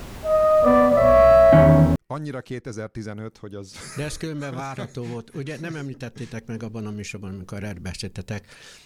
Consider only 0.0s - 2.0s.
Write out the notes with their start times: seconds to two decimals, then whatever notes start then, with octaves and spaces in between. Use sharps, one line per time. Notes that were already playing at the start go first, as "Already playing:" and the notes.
0.24 D#5
0.63 B3 D5
0.97 B1 C#5 E5
1.53 E2 D#3 C#4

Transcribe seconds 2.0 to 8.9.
Annyira 2015, hogy az... De ez különben várható volt. Ugye nem említettétek meg abban a műsorban, amikor erről beszéltetek,